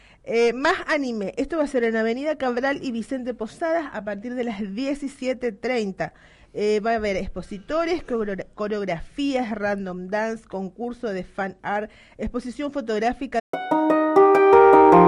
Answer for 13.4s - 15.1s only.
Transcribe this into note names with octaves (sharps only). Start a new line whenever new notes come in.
F#5
D#4
D#5
G4
G5
A#4
D#4
F3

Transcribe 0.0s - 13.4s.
Eh, más anime. Esto va a ser en Avenida Cabral y Vicente Posadas a partir de las 17.30. Eh, va a haber expositores, coreo- coreografías, random dance, concurso de fan art, exposición fotográfica